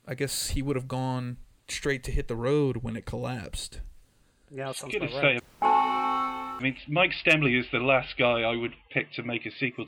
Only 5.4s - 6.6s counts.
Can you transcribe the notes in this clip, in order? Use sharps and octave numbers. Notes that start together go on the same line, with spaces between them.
C4 F#4 A4 G#5 A5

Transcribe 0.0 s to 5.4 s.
I guess he would have gone straight to hit the road when it collapsed. Yeah, I sounds was going about to say, right.